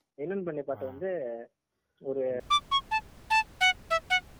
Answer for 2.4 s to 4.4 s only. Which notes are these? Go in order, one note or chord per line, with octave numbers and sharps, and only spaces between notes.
D6
C#6
A5
A5
F#5
E5
F#5